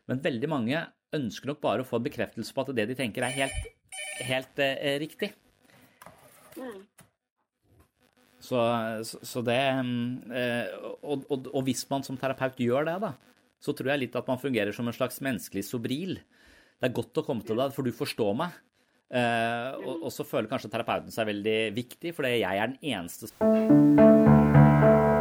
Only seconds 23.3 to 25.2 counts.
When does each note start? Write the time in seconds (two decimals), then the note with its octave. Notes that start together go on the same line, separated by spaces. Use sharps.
23.41 A3
23.69 D3
23.98 A3
24.26 D2
24.54 D2
24.82 A3